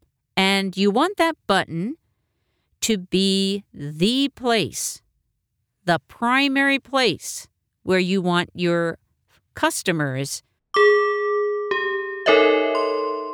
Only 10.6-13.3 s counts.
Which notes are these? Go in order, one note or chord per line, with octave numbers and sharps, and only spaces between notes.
G#4 D6
G4
D#4 A4 A#4 C#5 D#5 E5
C6